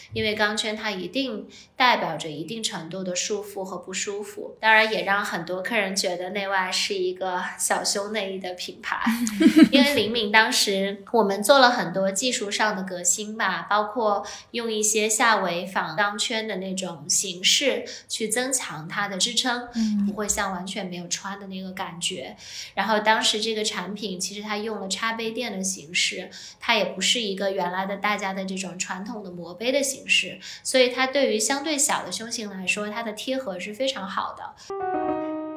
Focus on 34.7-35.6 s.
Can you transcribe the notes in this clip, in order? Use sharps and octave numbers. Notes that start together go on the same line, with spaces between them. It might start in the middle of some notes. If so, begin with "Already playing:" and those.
Already playing: G4
F#4
D#4
F#4
D#4